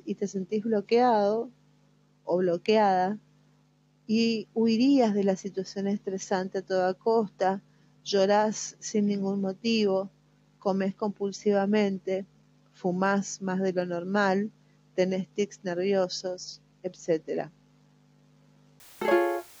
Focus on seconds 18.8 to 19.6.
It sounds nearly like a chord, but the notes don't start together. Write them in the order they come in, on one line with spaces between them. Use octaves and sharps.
A4 G#4 C#5 F4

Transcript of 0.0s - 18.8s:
y te sentís bloqueado o bloqueada y huirías de la situación estresante a toda costa, llorás sin ningún motivo, comes compulsivamente, fumás más de lo normal, tenés tics nerviosos, etc.